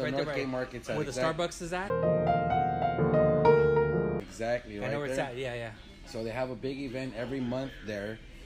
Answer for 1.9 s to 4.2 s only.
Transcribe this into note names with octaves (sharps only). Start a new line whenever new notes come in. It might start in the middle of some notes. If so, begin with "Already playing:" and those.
Already playing: E1 A#4 C5
D#2 D3 F3 D#5
F5
E1 F#5
F5
D#2 D3 F3
D#5
D2 A#4
A#4
D3 F3 G#3